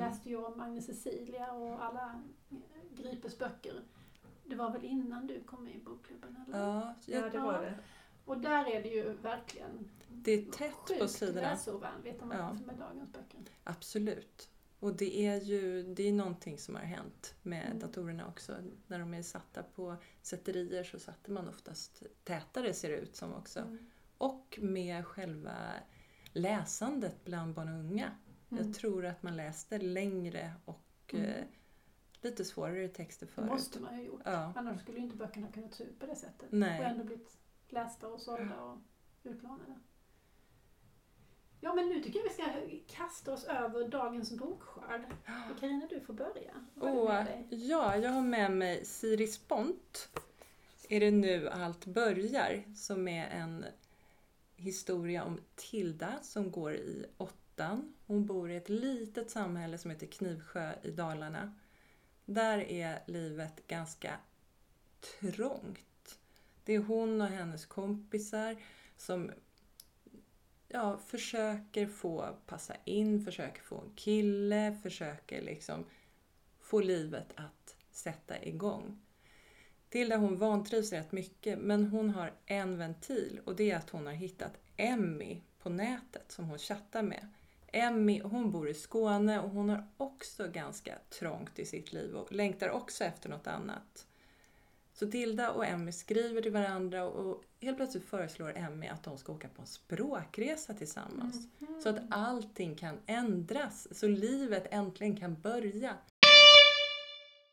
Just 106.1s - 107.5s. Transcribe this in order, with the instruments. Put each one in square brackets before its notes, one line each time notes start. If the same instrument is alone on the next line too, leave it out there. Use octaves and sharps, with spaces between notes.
[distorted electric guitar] D5